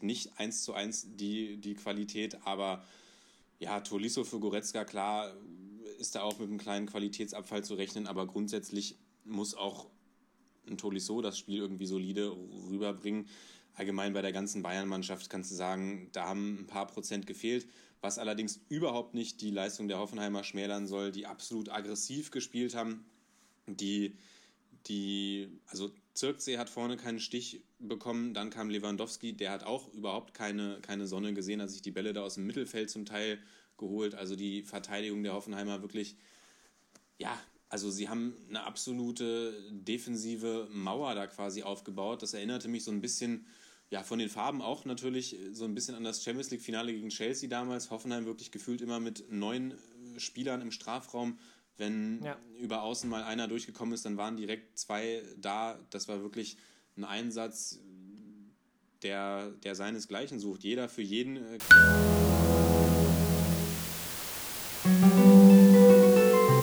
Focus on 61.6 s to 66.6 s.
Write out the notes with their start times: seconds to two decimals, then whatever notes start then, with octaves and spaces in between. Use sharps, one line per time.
61.71 E2 F3 G#3 F#6
64.85 F#3
65.02 G3
65.17 B3
65.50 A5
65.73 B4
65.89 F#4
66.02 F#4
66.16 A4
66.33 C6
66.48 C3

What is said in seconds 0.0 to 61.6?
nicht eins zu eins die, die Qualität, aber ja, Tolisso für Goretzka, klar, ist da auch mit einem kleinen Qualitätsabfall zu rechnen, aber grundsätzlich muss auch ein Tolisso das Spiel irgendwie solide rüberbringen. Allgemein bei der ganzen Bayern-Mannschaft kannst du sagen, da haben ein paar Prozent gefehlt, was allerdings überhaupt nicht die Leistung der Hoffenheimer schmälern soll, die absolut aggressiv gespielt haben, die, die, also Zirkzee hat vorne keinen Stich bekommen, dann kam Lewandowski, der hat auch überhaupt keine, keine Sonne gesehen, hat sich die Bälle da aus dem Mittelfeld zum Teil geholt, also die Verteidigung der Hoffenheimer wirklich, ja, also sie haben eine absolute defensive Mauer da quasi aufgebaut. Das erinnerte mich so ein bisschen, ja, von den Farben auch natürlich so ein bisschen an das Champions League-Finale gegen Chelsea damals. Hoffenheim wirklich gefühlt immer mit neun äh, Spielern im Strafraum. Wenn ja. über außen mal einer durchgekommen ist, dann waren direkt zwei da. Das war wirklich ein Einsatz, der, der seinesgleichen sucht. Jeder für jeden äh,